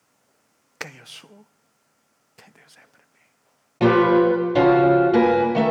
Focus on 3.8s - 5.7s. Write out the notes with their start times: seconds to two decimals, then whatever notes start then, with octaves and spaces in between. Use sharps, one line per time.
3.81 F3 F4 G4 A4 B4 C#5
4.55 C#3 F3 C#4 F4 F#4 C5
5.13 G2 A#3 B4 G#5
5.55 D#3 A3 E5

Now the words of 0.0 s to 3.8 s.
quem eu sou, quem Deus é para mim.